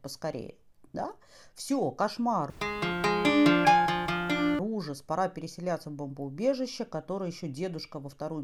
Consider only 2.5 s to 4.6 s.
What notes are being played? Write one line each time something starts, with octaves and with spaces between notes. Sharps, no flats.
G#3
F3
G#3
D4
F3
F3 G#5
F3
F3
D4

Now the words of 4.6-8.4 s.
ужас, пора переселяться в бомбоубежище, которое еще дедушка во Вторую